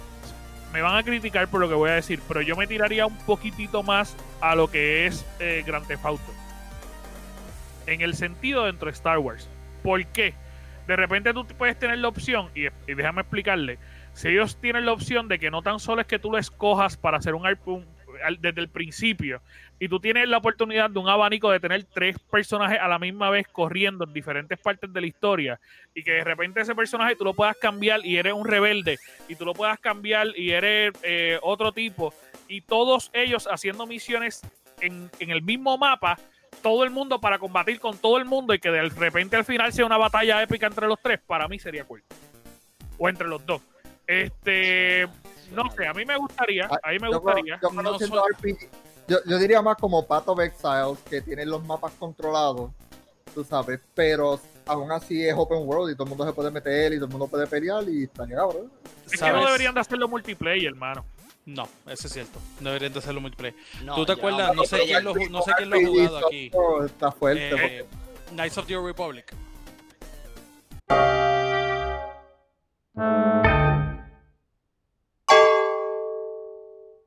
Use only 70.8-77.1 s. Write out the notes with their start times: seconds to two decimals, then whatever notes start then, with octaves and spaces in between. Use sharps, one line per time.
70.90 C2 C#4 G4 D#5 F5 G5
72.97 G#2 A3
73.44 G#1 C#2 D3 A4 D#5 G5
75.29 G4 A4 D#5 G5 A5 C#6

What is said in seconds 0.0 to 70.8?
Me van a criticar por lo que voy a decir, pero yo me tiraría un poquitito más a lo que es eh, Grand Theft Auto. En el sentido dentro de Star Wars. ¿Por qué? De repente tú puedes tener la opción, y, y déjame explicarle, si ellos tienen la opción de que no tan solo es que tú lo escojas para hacer un, un- desde el principio, y tú tienes la oportunidad de un abanico de tener tres personajes a la misma vez corriendo en diferentes partes de la historia, y que de repente ese personaje tú lo puedas cambiar y eres un rebelde, y tú lo puedas cambiar y eres eh, otro tipo, y todos ellos haciendo misiones en, en el mismo mapa, todo el mundo para combatir con todo el mundo y que de repente al final sea una batalla épica entre los tres, para mí sería cool. O entre los dos. Este, no sé, a mí me gustaría, a mí me Yo, gustaría. yo no conociendo soy- RPG, yo, yo diría más como Path of Exiles, que tienen los mapas controlados, tú sabes, pero aún así es open world y todo el mundo se puede meter y todo el mundo puede pelear y estaría cabrón. Es que no deberían de hacerlo multiplayer, hermano. No, eso es cierto. No deberían de hacerlo multiplayer. No, ¿Tú te acuerdas? No sé quién lo, no sé quién lo ha jugado aquí. Está fuerte. Eh, Knights of the Republic.